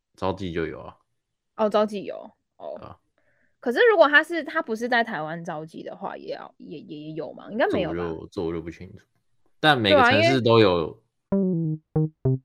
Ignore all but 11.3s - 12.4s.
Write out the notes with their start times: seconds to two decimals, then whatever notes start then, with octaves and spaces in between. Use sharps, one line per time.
11.32 G3
11.43 F#3
11.53 E3
11.65 D#3
11.96 D#3
12.25 C3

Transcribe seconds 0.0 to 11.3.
招妓就有啊。哦，招妓有哦。啊、可是如果他是他不是在台湾招妓的话，也要也也有吗？应该没有吧？这我就不清楚。但每个城市都有。